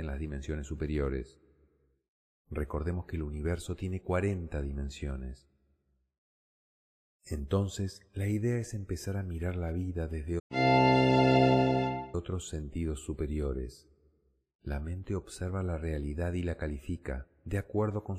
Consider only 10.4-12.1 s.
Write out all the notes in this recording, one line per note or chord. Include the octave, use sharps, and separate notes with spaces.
C2 F5 A5